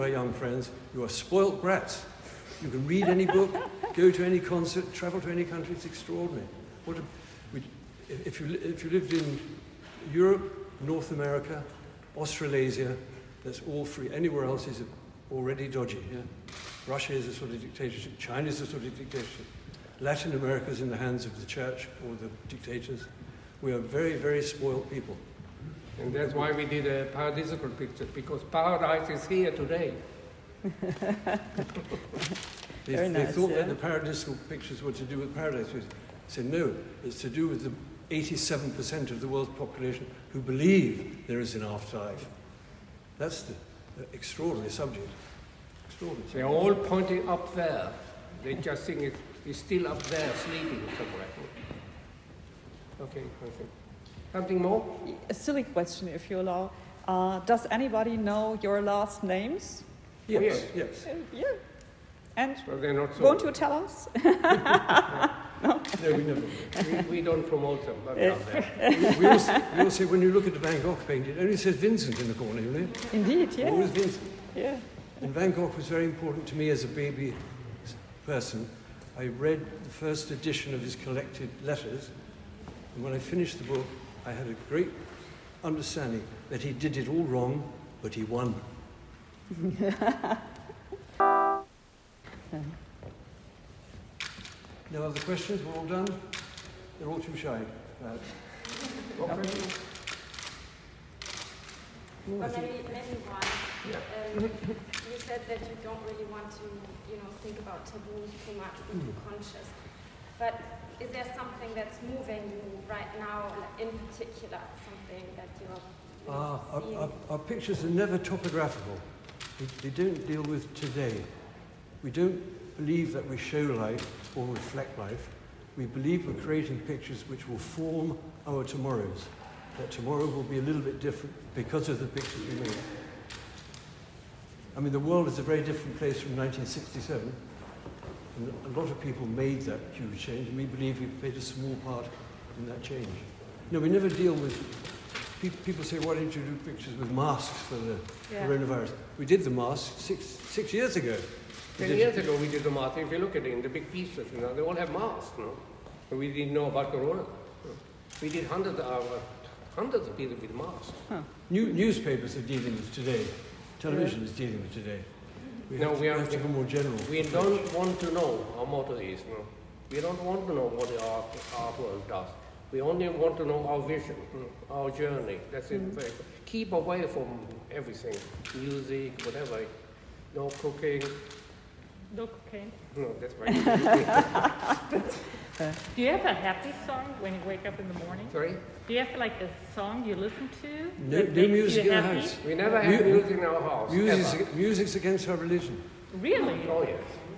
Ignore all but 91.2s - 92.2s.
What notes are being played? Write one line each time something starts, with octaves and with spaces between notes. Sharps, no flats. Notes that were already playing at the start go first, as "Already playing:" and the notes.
Already playing: G3 B3 E4 G4